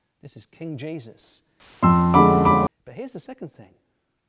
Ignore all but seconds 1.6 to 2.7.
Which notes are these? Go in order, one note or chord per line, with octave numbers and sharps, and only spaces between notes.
F2 C6 E6
D3 G#3 B5 D6
B5 D6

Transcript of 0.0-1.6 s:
This is King Jesus.